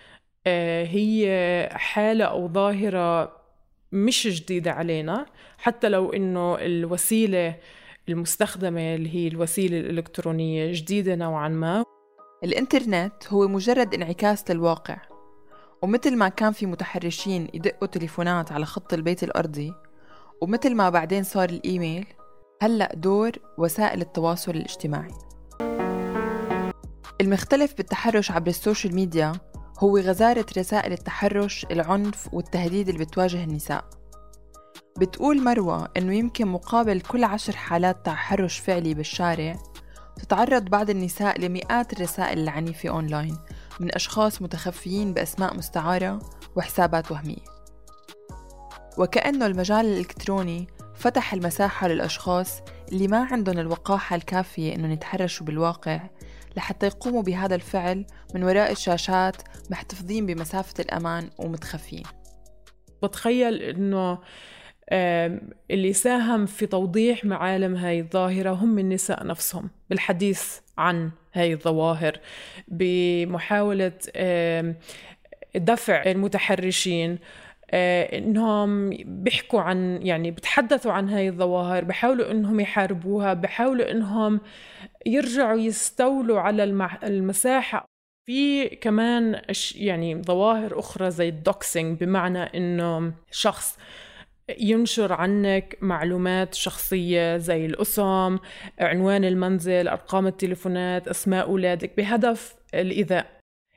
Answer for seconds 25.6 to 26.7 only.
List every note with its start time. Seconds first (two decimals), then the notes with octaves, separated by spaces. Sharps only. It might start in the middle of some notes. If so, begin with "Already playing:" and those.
Already playing: A#3 D4
25.79 F#3
26.15 A3
26.50 F#3